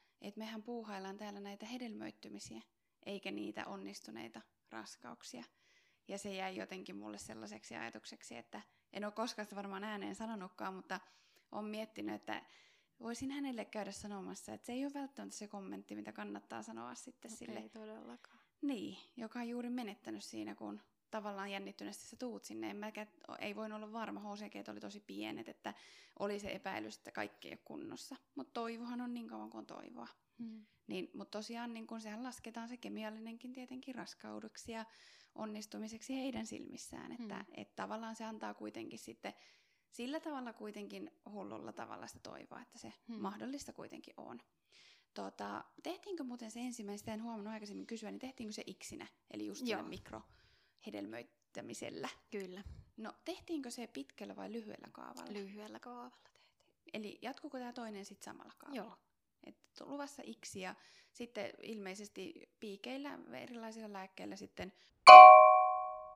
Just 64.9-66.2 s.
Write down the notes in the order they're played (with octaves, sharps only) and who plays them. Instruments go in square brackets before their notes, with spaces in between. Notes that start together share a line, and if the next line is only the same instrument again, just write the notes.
[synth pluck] D#5 F#5 C6 C#6 D7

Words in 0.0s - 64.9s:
että mehän puuhaillaan täällä näitä hedelmöittymisiä, eikä niitä onnistuneita raskauksia. Ja se jäi jotenkin mulle sellaiseksi ajatukseksi, että en ole koskaan sitä varmaan ääneen sanonutkaan, mutta olen miettinyt, että voisin hänelle käydä sanomassa, että se ei ole välttämättä se kommentti, mitä kannattaa sanoa sitten okay, sille. Ei todellakaan. Niin, joka on juuri menettänyt siinä, kun tavallaan jännittyneesti sä tuut sinne. En mäkä, ei voin olla varma, HCG oli tosi pienet, että oli se epäilys, että kaikki ei ole kunnossa. Mutta toivohan on niin kauan kuin on toivoa. Hmm. Niin, mutta tosiaan niin kun sehän lasketaan se kemiallinenkin tietenkin raskaudeksi ja onnistumiseksi heidän silmissään. Että hmm. et tavallaan se antaa kuitenkin sitten sillä tavalla kuitenkin hullulla tavalla sitä toivoa, että se hmm. mahdollista kuitenkin on. Tota, tehtiinkö muuten se ensimmäinen, en huomannut aikaisemmin kysyä, niin tehtiinkö se iksinä, eli just Joo. Mikrohedelmöittämisellä? Kyllä. No tehtiinkö se pitkällä vai lyhyellä kaavalla? Lyhyellä kaavalla tehtiin. Eli jatkuuko tämä toinen sitten samalla kaavalla? Joo. Että luvassa iksi ja sitten ilmeisesti piikeillä erilaisilla lääkkeillä sitten